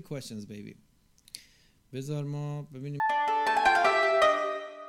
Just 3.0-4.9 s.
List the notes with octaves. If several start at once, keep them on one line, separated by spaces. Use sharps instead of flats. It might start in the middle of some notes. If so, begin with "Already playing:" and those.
Already playing: A5
D4
A4
A3 A5
G#5
F4 G5
F5
G4 E5
G4
D4 D#5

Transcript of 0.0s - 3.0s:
questions بیبی بذار ما ببینیم